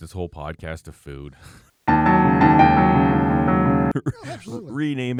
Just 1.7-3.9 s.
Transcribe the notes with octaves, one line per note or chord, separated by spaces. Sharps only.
D#2 A5
F#3 A5
C#3
D#2 A5
D#2 G5
F#3
C#3
D#2
D#2
F#3
C#3